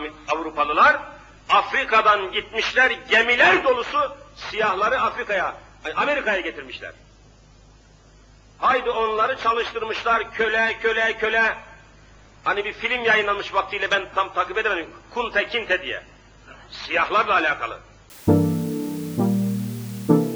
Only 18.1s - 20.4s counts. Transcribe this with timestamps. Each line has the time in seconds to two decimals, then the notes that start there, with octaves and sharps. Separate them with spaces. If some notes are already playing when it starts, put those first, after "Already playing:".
18.27 G2 E3 A#3 D4 A4
19.17 A#2 G3 A#3
20.09 C3 E3 A#3 D4 A4